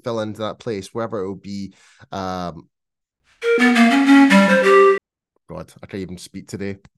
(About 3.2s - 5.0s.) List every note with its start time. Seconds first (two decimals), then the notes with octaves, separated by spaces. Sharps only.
3.42 A#4
3.59 B3
3.75 A#3
3.91 C#4
4.06 C#4
4.30 G3
4.49 C5
4.63 G4